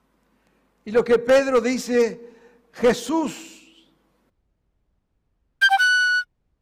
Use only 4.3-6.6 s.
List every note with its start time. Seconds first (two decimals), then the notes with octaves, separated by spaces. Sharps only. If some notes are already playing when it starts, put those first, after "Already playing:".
5.62 G6
5.70 G5
5.78 F#6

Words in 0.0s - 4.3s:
Y lo que Pedro dice, Jesús